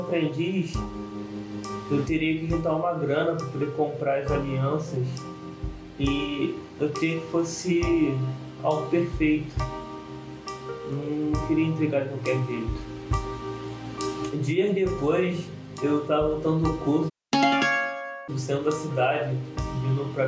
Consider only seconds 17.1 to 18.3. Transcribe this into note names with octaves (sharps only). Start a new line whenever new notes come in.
C#4
F5
D5
C#5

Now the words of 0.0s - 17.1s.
aprendiz, eu teria que juntar uma grana para poder comprar as alianças e eu queria que fosse algo perfeito. Não queria entregar de qualquer jeito. Dias depois, eu estava voltando do curso